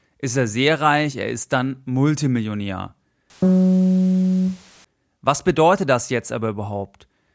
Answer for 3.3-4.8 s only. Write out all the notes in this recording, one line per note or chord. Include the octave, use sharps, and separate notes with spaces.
F#3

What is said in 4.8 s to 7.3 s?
Was bedeutet das jetzt aber überhaupt?